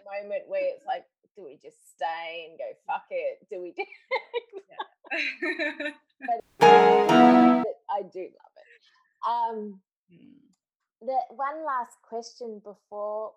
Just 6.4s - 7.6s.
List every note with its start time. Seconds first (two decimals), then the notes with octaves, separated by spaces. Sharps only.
6.61 F#2 G#3 A#4 F#5 G#5
7.09 G2 F3 B3 E4 A#5